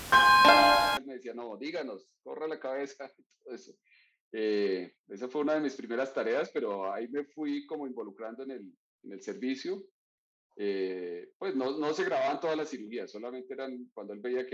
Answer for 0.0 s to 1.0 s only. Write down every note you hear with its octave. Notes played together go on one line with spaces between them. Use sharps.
G#5 C6 G6
D4 F5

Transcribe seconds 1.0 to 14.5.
Él me decía, no, díganos, corran la cabeza. Todo eso. Eh, esa fue una de mis primeras tareas, pero ahí me fui como involucrando en el, en el servicio. Eh, pues no, no, se grababan todas las cirugías, solamente eran cuando él veía que